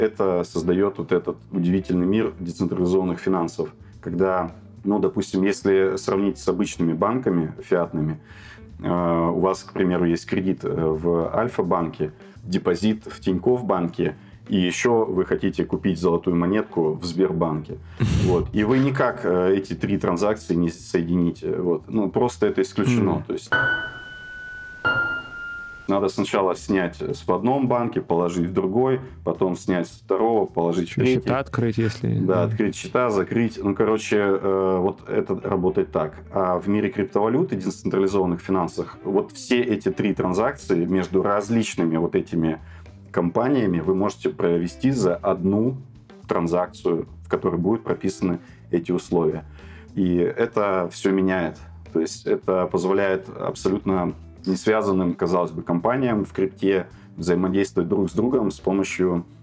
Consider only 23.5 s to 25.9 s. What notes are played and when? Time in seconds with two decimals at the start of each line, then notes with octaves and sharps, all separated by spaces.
23.52 F#6
24.85 F6